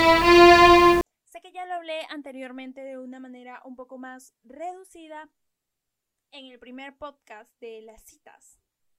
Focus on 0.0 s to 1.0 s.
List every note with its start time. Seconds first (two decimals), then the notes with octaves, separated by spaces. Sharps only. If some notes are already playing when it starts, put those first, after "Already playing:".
Already playing: E4
0.23 F4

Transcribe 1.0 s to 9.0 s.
Sé que ya lo hablé anteriormente de una manera un poco más reducida en el primer podcast de las citas